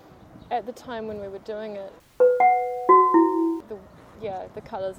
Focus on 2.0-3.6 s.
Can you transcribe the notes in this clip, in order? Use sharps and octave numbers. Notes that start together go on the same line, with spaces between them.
B4
F#5
F#4
E4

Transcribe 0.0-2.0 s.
at the time when we were doing it,